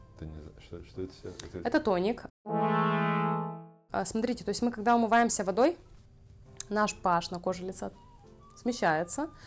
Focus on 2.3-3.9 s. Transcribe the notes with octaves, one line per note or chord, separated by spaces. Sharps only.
E3 G#3 A3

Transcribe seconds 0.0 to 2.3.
Тониза- Что, что это все? Это тоник.